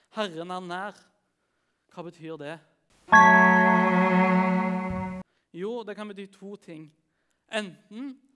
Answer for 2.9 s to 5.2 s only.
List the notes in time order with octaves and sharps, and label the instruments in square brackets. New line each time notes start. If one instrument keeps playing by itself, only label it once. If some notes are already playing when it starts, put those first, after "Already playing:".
[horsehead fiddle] F#3 [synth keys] A3 B6 [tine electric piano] A5 C#6 G#6